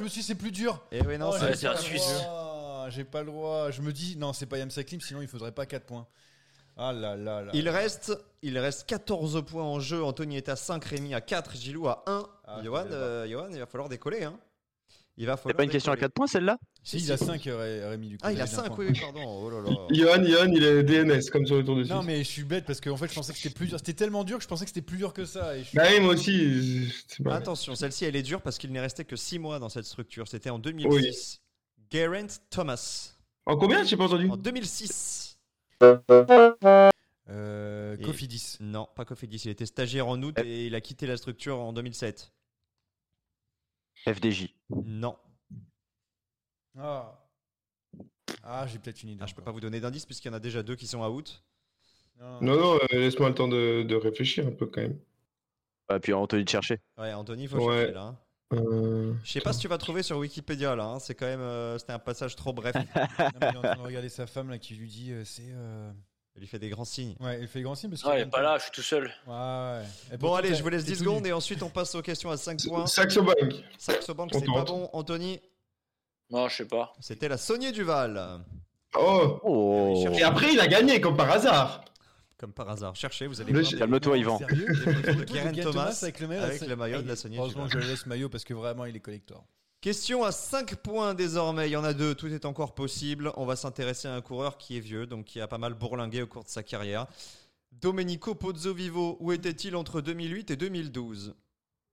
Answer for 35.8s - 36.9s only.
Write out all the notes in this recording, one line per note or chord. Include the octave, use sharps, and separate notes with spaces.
B2
B2
B3
A#3
G3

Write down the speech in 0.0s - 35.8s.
je me suis dit, c'est plus dur. Et oui, non, Oh, c'est Ouais, un Suisse. J'ai pas le droit. Je me dis, non, c'est pas Yam Cycling, sinon il faudrait pas 4 points. Ah là là là. Il reste, il reste 14 points en jeu. Anthony est à 5, Rémi à 4, Gilou à 1. Ah, Johan, euh, Johan, il va falloir décoller. Hein. Il va C'est falloir pas une question à décoller. 4 points, celle-là Si, il a 5, Rémi, du coup. Ah, il a avait un 5, point. oui, oui, pardon. Oh là là. Johan, Johan, il est DNS comme sur le tour de Suisse. Non, mais je suis bête parce qu'en fait, je pensais que c'était plus dur. C'était tellement dur que je pensais que c'était plus dur que ça. Et je suis- Bah oui, moi aussi. Attention, celle-ci, elle est dure parce qu'il n'est resté que 6 mois dans cette structure. C'était en 2006. Geraint Thomas. En combien J'ai pas entendu. En 2006.